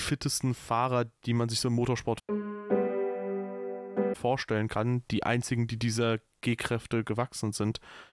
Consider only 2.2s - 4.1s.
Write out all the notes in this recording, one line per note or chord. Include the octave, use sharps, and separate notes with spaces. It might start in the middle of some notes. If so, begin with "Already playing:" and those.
G#3
G3 B3
G3 B3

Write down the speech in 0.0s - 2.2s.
fittesten Fahrer, die man sich so im Motorsport